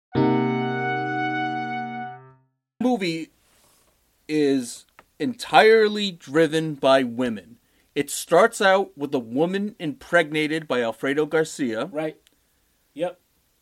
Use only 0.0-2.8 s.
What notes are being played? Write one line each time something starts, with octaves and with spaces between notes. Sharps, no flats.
C3 A#3 D#4 F#5